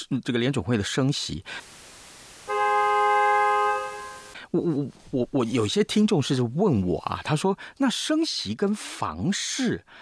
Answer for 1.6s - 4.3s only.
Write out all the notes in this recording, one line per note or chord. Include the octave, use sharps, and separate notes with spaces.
G#4 C5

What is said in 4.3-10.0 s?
我我我我有些听众是问我啊，他说，那升息跟房市